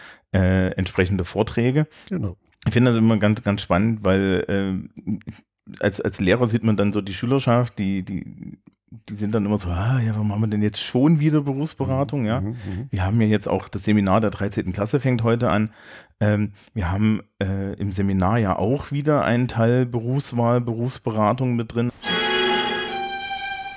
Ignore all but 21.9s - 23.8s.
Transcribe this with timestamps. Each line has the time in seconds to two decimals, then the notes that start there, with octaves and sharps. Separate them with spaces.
22.04 B2 F3 A3 F#4 G#4 G#6
22.91 G5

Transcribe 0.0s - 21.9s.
äh, entsprechende Vorträge. Genau. Ich finde das immer ganz, ganz spannend, weil äh, als, als Lehrer sieht man dann so die Schülerschaft, die, die die sind dann immer so, ah, ja, warum haben wir denn jetzt schon wieder Berufsberatung? Ja, mhm, mhm. wir haben ja jetzt auch das Seminar der 13. Klasse fängt heute an. Ähm, wir haben äh, im Seminar ja auch wieder einen Teil Berufswahl, Berufsberatung mit drin,